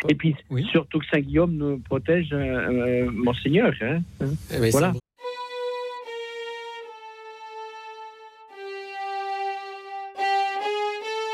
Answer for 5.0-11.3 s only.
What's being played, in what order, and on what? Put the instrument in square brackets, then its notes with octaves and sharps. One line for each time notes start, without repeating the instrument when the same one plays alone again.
[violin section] B4
A#4
A4
G4
G4
G#4
A4